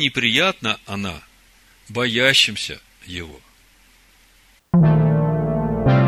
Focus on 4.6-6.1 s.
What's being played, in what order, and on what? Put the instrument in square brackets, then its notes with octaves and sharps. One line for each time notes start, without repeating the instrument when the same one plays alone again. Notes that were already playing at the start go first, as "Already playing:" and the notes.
[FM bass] F3
[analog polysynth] A#1 A#2 A3 [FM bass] D#3
[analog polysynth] A2 G3 C4 F4 [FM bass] C3